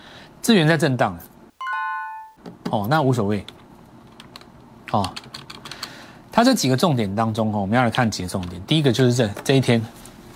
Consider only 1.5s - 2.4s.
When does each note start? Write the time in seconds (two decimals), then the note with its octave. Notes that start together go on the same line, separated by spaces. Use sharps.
1.61 C6
1.67 F#6
1.73 A5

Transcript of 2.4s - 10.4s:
哦，那无所谓。哦，它这几个重点当中哦，我们要来看几个重点。第一个就是这这一天，